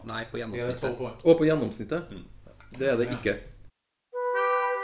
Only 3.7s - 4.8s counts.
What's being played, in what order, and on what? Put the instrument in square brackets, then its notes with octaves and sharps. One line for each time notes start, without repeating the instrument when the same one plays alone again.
[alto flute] B4
[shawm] G4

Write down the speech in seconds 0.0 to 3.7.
Nei, på Det 12 gjennomsnittet. Og på gjennomsnittet. Det er det ikke.